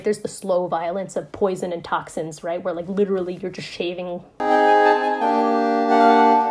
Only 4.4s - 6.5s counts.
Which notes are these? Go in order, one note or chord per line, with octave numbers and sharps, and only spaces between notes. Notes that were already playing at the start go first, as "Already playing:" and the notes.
Already playing: C4 D#4 G#4
G5
G#5
A5
G#5
A#3 D4 G4 G5
F#5
F5
F#5